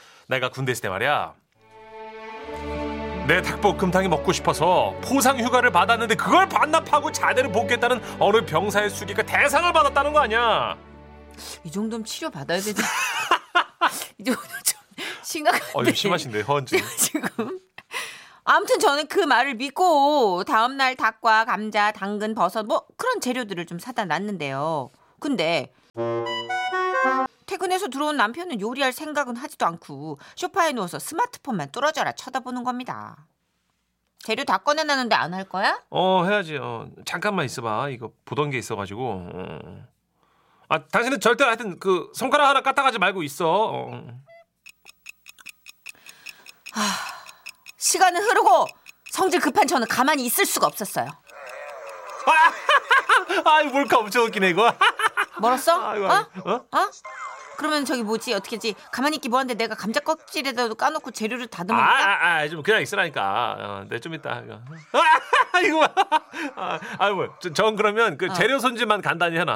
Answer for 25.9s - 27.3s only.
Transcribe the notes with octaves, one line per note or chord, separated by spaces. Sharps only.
A#2
B5
F#5
F#4
C5
C4